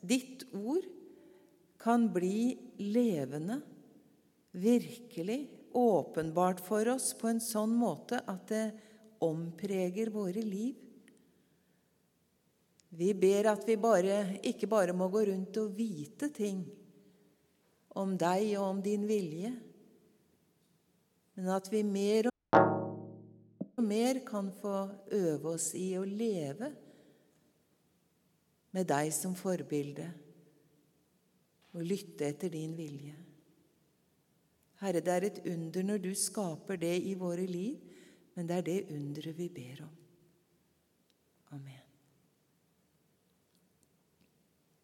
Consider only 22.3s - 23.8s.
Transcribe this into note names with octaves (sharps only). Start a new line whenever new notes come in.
A2 D#3 F#3